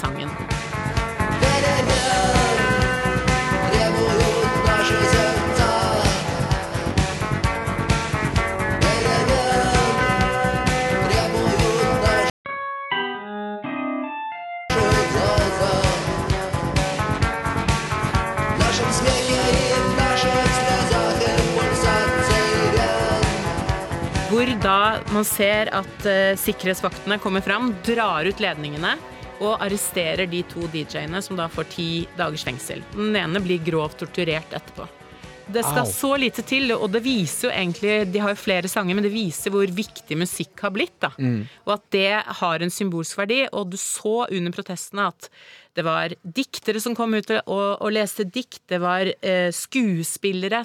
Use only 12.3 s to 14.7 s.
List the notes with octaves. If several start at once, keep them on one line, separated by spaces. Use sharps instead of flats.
C#5
B3 G4 B5
G#3
C4 D4 E4 D#5
A5
F5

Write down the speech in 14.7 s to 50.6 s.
Da man ser at eh, sikkerhetsvaktene kommer fram, drar ut ledningene og arresterer de to DJ-ene som da får ti dagers fengsel. Den ene blir grovt torturert etterpå. Det skal Au. så lite til, og det viser jo egentlig De har jo flere sanger, men det viser hvor viktig musikk har blitt. da. Mm. Og at det har en symbolsk verdi. Og du så under protestene at det var diktere som kom ut og, og leste dikt, det var eh, skuespillere.